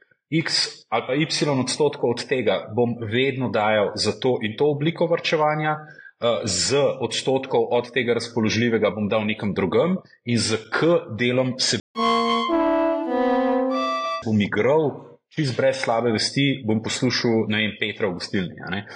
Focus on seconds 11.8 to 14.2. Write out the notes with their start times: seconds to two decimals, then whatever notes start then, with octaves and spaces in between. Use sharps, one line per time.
11.97 A#3 C6 C#6
12.49 D4 E4
13.08 B3 C4
13.72 E5 D6